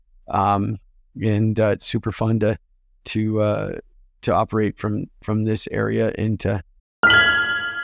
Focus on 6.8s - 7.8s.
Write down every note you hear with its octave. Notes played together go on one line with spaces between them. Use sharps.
F6 G#6 B6 F#7